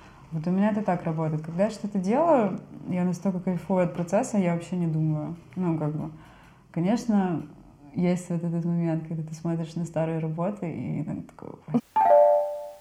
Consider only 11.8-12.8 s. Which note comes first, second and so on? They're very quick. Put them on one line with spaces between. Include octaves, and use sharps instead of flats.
A5 G5 F5 D5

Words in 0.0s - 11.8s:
Вот у меня это так работает. Когда я что-то делаю, я настолько кайфую от процесса, я вообще не думаю. Ну, как бы, конечно, есть вот этот момент, когда ты смотришь на старые работы и такой,